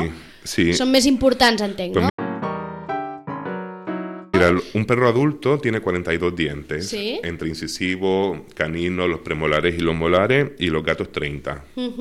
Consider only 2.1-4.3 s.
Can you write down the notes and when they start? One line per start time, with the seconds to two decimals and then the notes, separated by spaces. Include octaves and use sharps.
2.18 A2 F#3 A#3 C#4
2.42 E2 G3 A#4 D#5 C#6
2.88 D3 G4 E5 G5
3.27 G#1 C#4 B5 C6
3.45 F#3 A#4 B4 D5
3.87 F#3 D#4 E4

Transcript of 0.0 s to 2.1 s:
Sí, sí. Són més importants, entenc, Pues no?